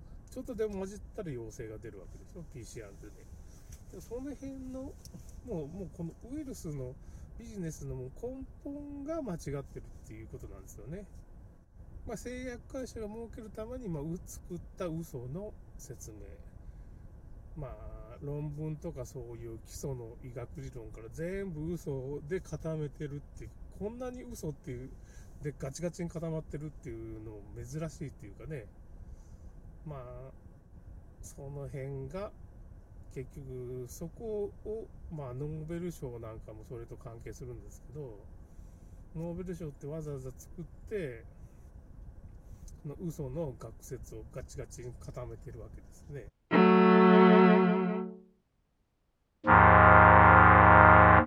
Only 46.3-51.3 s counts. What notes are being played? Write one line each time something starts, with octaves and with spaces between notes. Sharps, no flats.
F#3 A3
D#2 G#2 F3